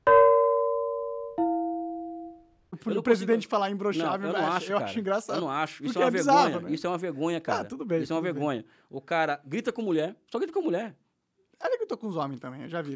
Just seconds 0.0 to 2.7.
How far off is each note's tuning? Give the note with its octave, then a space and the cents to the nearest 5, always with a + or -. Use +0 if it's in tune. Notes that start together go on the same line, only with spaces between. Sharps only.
A#4 +0 C#5 +45 C6 -45
E4 +0 F5 +0